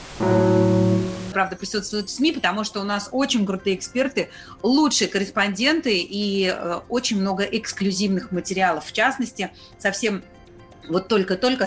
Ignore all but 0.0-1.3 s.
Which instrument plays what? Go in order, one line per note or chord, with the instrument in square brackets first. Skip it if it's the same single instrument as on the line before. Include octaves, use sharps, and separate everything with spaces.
[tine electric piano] A2 F#3